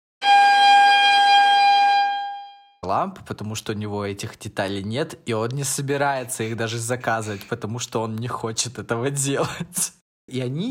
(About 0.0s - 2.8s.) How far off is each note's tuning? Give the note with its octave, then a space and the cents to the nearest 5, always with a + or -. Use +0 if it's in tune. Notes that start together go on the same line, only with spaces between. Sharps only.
G5 +45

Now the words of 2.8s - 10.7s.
лампы, потому что у него этих деталей нет, и он не собирается их даже заказывать, потому что он не хочет этого делать. И они